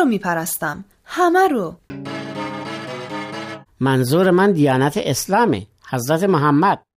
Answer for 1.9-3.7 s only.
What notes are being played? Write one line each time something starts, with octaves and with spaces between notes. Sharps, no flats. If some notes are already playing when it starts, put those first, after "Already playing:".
Already playing: C#3 G3 C#4
G#2
G2
G#2
A#2
G2
G#2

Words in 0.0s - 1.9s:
رو میپرستم. همه رو.